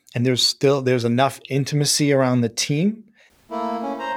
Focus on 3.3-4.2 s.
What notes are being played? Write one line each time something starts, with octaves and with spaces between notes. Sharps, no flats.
A3 A#3 E4
C#4
C5 A#5